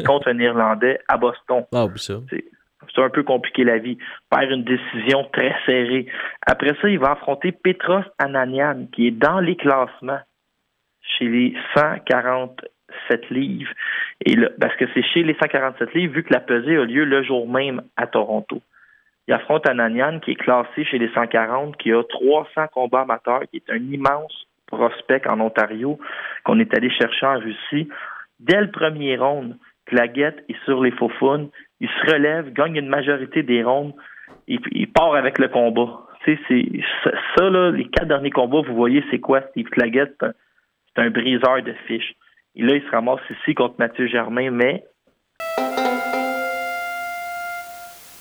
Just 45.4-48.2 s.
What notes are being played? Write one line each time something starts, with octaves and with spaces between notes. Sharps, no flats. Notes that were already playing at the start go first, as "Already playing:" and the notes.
Already playing: E5
C4
F5
C4
B3
C4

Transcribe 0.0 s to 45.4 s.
contre un Irlandais à Boston? Ça. C'est un peu compliqué la vie. Faire une décision très serrée. Après ça, il va affronter Petros Ananian, qui est dans les classements chez les 147 livres. Et là, parce que c'est chez les 147 livres, vu que la pesée a lieu le jour même à Toronto. Il affronte Ananian, qui est classé chez les 140, qui a 300 combats amateurs, qui est un immense prospect en Ontario, qu'on est allé chercher en Russie. Dès le premier round, Claguette est sur les faux il se relève, gagne une majorité des rondes, et puis il part avec le combat. Tu sais, c'est ça, là, les quatre derniers combats, vous voyez, c'est quoi Steve un, c'est un briseur de fiches. Et là, il se ramasse ici contre Mathieu Germain, mais